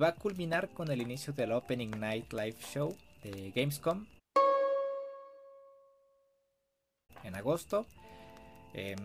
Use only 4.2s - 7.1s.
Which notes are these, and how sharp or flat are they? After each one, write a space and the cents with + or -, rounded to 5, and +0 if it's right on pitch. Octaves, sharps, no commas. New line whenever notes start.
C#5 -15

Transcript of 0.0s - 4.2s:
va a culminar con el inicio del Opening Night Live Show de Gamescom